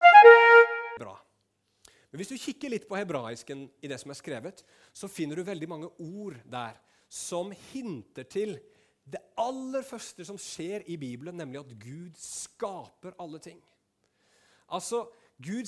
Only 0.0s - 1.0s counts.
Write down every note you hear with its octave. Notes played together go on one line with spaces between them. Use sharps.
F5
G#5
A#4